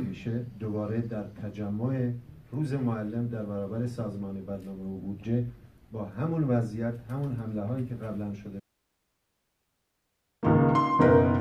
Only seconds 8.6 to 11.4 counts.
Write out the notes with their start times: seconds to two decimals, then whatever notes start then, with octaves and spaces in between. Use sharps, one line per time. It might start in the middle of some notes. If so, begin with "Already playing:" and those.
10.43 C#2 D#3 A#3
10.75 C6
10.99 F#1 B2 D#4 A#4 B4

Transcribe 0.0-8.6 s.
میشه دوباره در تجمع روز معلم در برابر سازمان برنامه و بودجه با همون وضعیت همون حمله هایی که قبلا شده